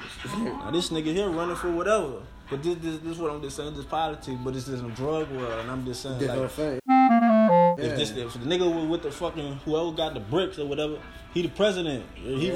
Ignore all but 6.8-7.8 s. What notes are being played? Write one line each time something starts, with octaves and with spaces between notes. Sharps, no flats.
C4
A#3
A#3
A3
F3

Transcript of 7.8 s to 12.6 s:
if yeah. this if the nigga with, with the fucking whoever got the bricks or whatever, he the president. He Yeah.